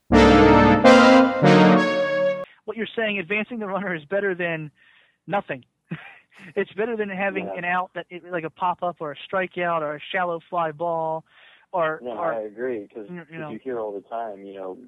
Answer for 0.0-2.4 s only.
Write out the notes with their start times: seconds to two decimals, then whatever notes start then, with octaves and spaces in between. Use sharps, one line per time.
0.10 C2 G#2 A#3 D4 D#4 A4
0.84 A#3 C4 B4 C5 D#5 F5
1.42 D3 F#3 A#3 D#4
1.75 C#5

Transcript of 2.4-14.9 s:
what you're saying. Advancing the runner is better than nothing. it's better than having Yeah. an out that like a pop up or a strikeout or a shallow fly ball or No, or I agree because you know- you hear all the time, you know,